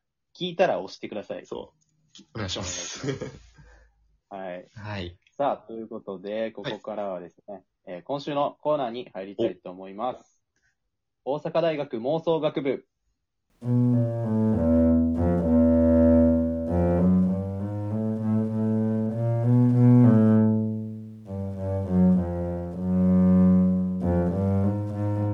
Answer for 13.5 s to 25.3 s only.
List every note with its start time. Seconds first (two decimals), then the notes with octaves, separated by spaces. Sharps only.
13.63 B2
13.93 A#2
14.24 A2
14.54 E2
15.16 F2
15.46 E2
16.68 F2
16.98 F#2
17.30 G2
17.60 G#2
17.91 A2
18.21 A2
18.51 A2
19.13 A#2
19.43 B2
19.74 B2
20.04 A2
21.27 G2
21.57 G2
21.88 F#2
22.19 F2
22.80 F#2
24.02 F2
24.32 G2
24.63 G#2
24.93 G#2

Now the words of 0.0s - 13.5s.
聞いたら押してください。そう。お願いします。はい。はい。さあ、ということで、ここからはですね、えー今週のコーナーに入りたいと思います。大阪大学妄想学部。